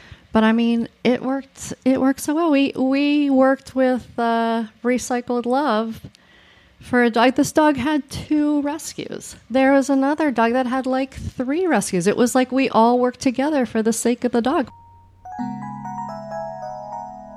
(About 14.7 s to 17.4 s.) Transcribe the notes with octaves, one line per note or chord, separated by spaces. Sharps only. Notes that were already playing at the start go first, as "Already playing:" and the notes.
Already playing: F#2 A#5
F#5
G#5
C#3 G#3 B3 F#5 A#5
G#5 B5
F#5 A#5
A#5
E5 G#5
E5 G#5
D#5 F#5
F#5 A#5